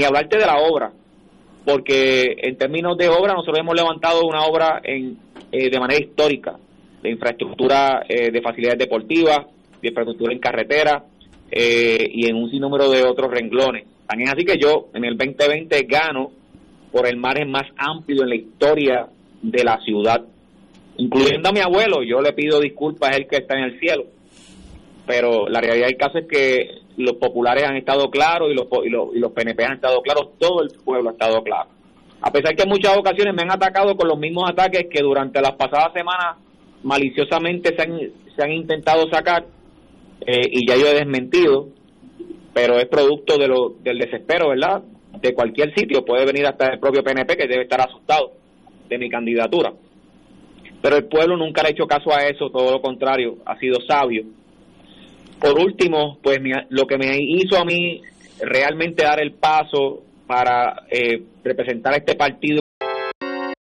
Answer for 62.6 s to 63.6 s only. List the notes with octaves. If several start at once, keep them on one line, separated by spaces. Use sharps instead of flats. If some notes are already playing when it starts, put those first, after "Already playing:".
G4 A4 C5 E5 G#5
C#4 F#4 C5 A#5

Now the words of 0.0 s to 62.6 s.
hablarte de la obra, porque en términos de obra nosotros hemos levantado una obra en, eh, de manera histórica, de infraestructura eh, de facilidades deportivas, de infraestructura en carretera eh, y en un sinnúmero de otros renglones. También así que yo en el 2020 gano por el margen más amplio en la historia de la ciudad, incluyendo a mi abuelo, yo le pido disculpas a él que está en el cielo, pero la realidad del caso es que los populares han estado claros y los, y los, y los PNP han estado claros, todo el pueblo ha estado claro. A pesar que en muchas ocasiones me han atacado con los mismos ataques que durante las pasadas semanas maliciosamente se han, se han intentado sacar eh, y ya yo he desmentido, pero es producto de lo, del desespero, ¿verdad? De cualquier sitio, puede venir hasta el propio PNP que debe estar asustado de mi candidatura. Pero el pueblo nunca le ha hecho caso a eso, todo lo contrario, ha sido sabio por último, pues lo que me hizo a mí realmente dar el paso para eh, representar a este partido